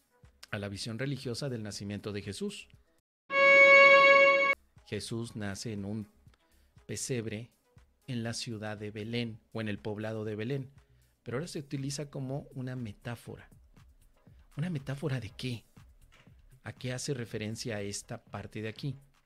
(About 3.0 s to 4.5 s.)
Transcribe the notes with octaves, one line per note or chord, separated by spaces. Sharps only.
C#5 C#7